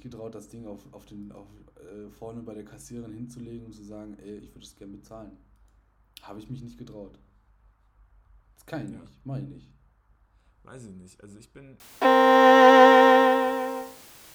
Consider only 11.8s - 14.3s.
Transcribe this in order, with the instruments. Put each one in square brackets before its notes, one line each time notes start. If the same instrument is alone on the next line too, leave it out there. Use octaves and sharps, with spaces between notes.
[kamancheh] C4 A#4